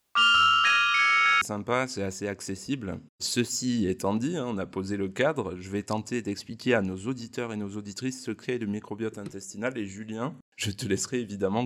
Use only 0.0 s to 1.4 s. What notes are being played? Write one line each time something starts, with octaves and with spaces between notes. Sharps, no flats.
D6 F6 F7 G7
E6
F6 G#6 A#6 D#7
G#6 C#7
G#6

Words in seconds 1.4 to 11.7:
sympa, c'est assez accessible. Ceci étant dit, hein, on a posé le cadre, je vais tenter d'expliquer à nos auditeurs et nos auditrices ce qu'est le microbiote intestinal et Julien, je te laisserai évidemment